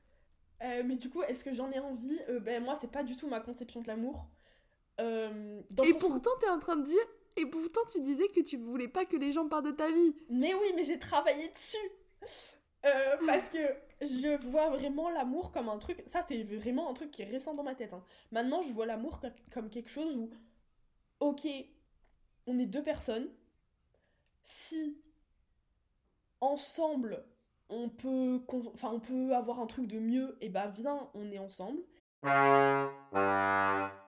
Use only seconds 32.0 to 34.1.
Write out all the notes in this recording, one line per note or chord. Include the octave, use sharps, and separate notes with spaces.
C#3
G2